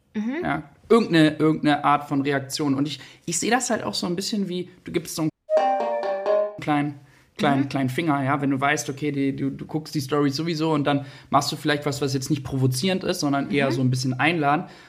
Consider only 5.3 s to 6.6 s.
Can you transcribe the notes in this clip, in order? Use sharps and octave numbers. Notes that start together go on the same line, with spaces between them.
D#5
C4 D5
A#3
G3
G#3